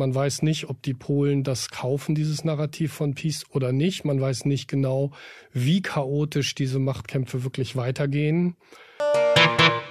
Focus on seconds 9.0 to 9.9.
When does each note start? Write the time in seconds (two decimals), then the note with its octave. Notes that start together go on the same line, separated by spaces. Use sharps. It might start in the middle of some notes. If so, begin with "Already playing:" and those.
Already playing: D4
9.14 A#3
9.36 A#2 E3
9.59 A#2 E3